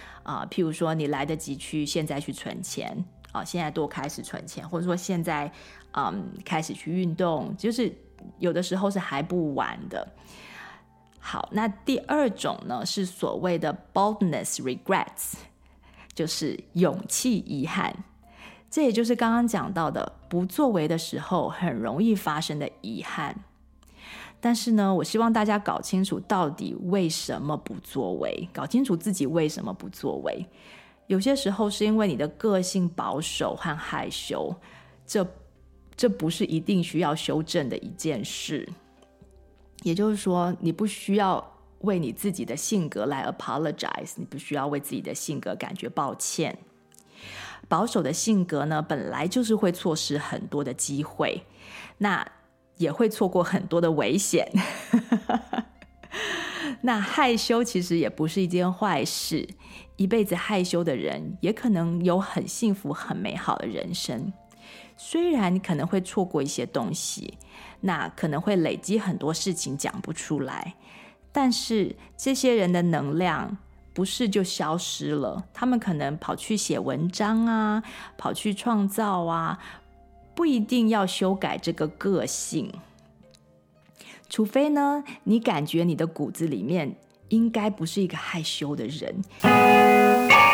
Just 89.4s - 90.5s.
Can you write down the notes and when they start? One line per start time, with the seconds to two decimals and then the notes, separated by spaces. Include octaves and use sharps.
89.44 G#3 B3 G#4
90.30 C#5 D5 G#5 A#5 D6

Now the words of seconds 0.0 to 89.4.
啊、譬如说，你来得及去现在去存钱啊、呃，现在多开始存钱，或者说现在嗯开始去运动，就是有的时候是还不晚的。好，那第二种呢是所谓的 boldness regrets，就是勇气遗憾，这也就是刚刚讲到的不作为的时候很容易发生的遗憾。但是呢，我希望大家搞清楚到底为什么不作为，搞清楚自己为什么不作为。有些时候是因为你的个性保守和害羞，这这不是一定需要修正的一件事。也就是说，你不需要为你自己的性格来 apologize，你不需要为自己的性格感觉抱歉。保守的性格呢，本来就是会错失很多的机会。那也会错过很多的危险。那害羞其实也不是一件坏事，一辈子害羞的人也可能有很幸福、很美好的人生。虽然你可能会错过一些东西，那可能会累积很多事情讲不出来，但是这些人的能量不是就消失了，他们可能跑去写文章啊，跑去创造啊。不一定要修改这个个性，除非呢，你感觉你的骨子里面应该不是一个害羞的人，